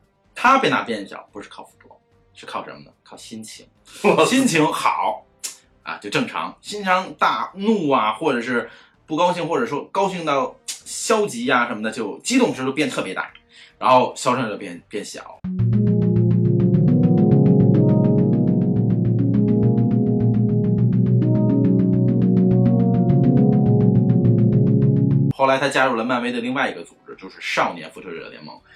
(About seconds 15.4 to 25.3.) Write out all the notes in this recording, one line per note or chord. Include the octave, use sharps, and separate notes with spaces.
F#3
A#2
G#3
F3
F3
A#2
F3
C#3
F#3
D#3
B3
F3
G#3
C#3
F#3
A#2
D#4
G#3
A#3
F3
B3
F#3
F#3
A#2
F3
A#2
C#4
G#3
A#3
B2
B3
G#3
F3
A#2
G#3
D#3
F#3
B2
F#3
B2
D#4
G#3
C#4
F#3
F#3
B2
A#3
F#3
F#3
B2
A#3
F#3
F3
C#3
B3
G#3
G#3
A#2
F#3
B2
F3
A#2
G#3
C#3
G#3
C#3
F3
C#3